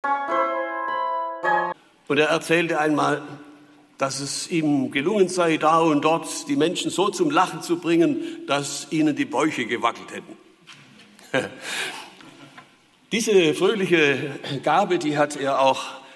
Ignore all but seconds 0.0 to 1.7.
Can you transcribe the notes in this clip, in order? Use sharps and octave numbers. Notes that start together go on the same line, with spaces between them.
C#4 C#6
E4 B4 C5
B5
F3 C#5 D#5 G#5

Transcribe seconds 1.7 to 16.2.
und er erzählte einmal, dass es ihm gelungen sei, da und dort die Menschen so zum Lachen zu bringen, dass ihnen die Bäuche gewackelt hätten. Diese fröhliche Gabe, die hat er auch,